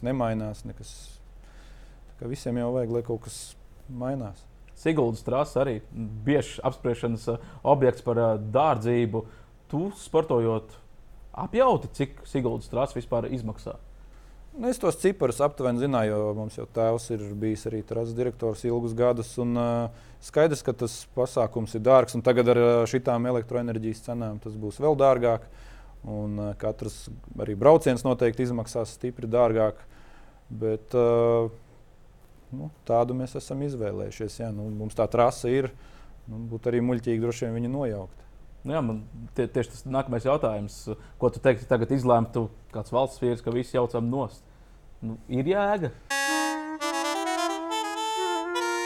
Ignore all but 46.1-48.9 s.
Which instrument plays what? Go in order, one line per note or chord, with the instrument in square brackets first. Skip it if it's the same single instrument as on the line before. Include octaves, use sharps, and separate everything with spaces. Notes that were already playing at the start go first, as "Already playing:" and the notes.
Already playing: [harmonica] C#4
[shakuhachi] D#4
[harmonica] D4 [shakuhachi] E4
[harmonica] C#4
D4
G4
F#4
F4
G4
A4
G#4
A4
[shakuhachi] F#4
F4
E4
F4
[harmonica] B4
A#4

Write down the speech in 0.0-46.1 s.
nemainās. Nekas, visiem jau vajag, lai kaut kas mainās. Siguldas trasa arī bieži apspriešanas uh, objekts par uh, dārdzību. Tu sportojot, apjauti, cik Siguldas trasa vispār izmaksā? Nu, es tos ciparus aptuveni zināju, jo mums jau tēvs ir bijis arī trases direktors ilgus gadus. Un, uh, skaidrs, ka tas pasākums ir dārgs, un tagad ar uh, šīm elektroenerģijas cenām tas būs vēl dārgāk. Un, uh, katrs arī brauciens noteikti izmaksās stipri dārgāk. Bet, uh, nu, tādu mēs esam izvēlējušies. Jā, nu, mums tā trasa ir. Nu, būtu arī muļķīgi droši vien viņu nojaukt. Nu, jā, man tie, tieši tas nākamais jautājums, ko tu teiktu, tagad izlēmtu kāds valsts vīrs, ka visi jaucam nost. Nu, ir jēga.